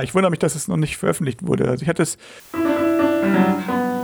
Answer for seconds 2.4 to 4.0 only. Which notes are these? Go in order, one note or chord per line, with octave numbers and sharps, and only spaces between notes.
E4
D4
E4
D4
G3
F#3
B3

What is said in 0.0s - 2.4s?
ich wundere mich, dass es noch nicht veröffentlicht wurde. Also ich hatte es